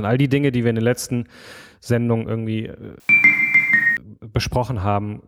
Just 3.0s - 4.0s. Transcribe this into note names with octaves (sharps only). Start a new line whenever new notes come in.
D7
C7
C7
A#6